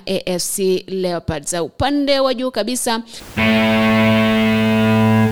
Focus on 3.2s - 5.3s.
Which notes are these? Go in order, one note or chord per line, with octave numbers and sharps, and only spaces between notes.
A2 A3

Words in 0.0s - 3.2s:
AFC Leopards. Upande wa juu kabisa